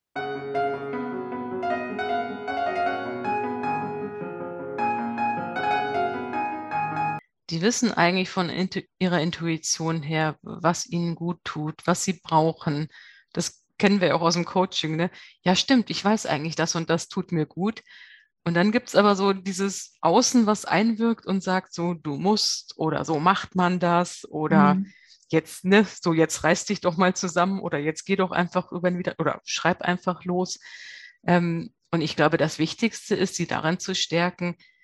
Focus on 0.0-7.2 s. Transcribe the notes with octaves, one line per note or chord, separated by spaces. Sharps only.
C#3 F#5
C#3
C#3 F5
C#3
B3
F#3
B3
F#3
F5
B3 D#5
G#3
F#5
B3 F5
G#3
C#4 F#5
F5
F#3 D#5
F5
C#4 F#5
B2
G#3 G#5
B3
D#3 G#5
G#3
G#3
F3
F3
C#3
A#2 G#5
A#2
A#2 G#5
F3
C#3 F#5
G#5
C#3 F#5
F#3 F5
B3
D#4 G#5
D#4
D#3 G#5
D#3 G#5